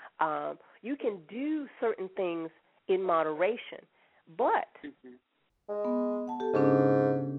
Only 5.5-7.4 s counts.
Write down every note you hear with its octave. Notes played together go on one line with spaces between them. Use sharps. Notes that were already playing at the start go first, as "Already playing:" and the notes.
G#3
B3
F#5 A5
G4 A4
G#2 C#3 C#4 D4